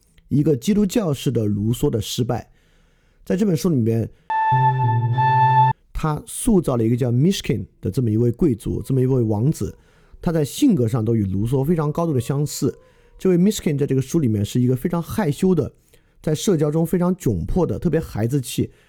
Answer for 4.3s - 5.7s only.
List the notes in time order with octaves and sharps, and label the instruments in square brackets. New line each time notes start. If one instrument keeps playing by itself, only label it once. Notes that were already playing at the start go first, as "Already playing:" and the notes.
Already playing: [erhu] A5
[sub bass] C3
A#2
[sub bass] C3 [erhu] A5